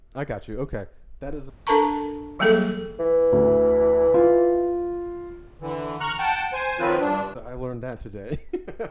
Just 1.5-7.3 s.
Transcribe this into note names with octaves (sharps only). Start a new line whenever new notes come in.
D4 A4 A#4 A5 A#5 C#6
E3 F#3 G3 A#3 G#4 A4
E3
D2
F4
D3 E3
A#5 C#6 F6 F#6
F#5 G5 A5
C5 G#5
D#3 F3 F#3 C4 F4 B4
G2 D4